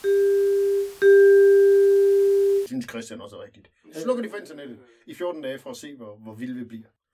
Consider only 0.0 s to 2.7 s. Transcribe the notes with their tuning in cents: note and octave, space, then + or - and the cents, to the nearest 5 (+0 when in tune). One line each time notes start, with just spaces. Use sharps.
G4 +25
G4 +20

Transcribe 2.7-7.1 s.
synes Christian også er rigtigt. Slukker de for internettet i 14 dage for at se, hvor, hvor vilde vi bliver.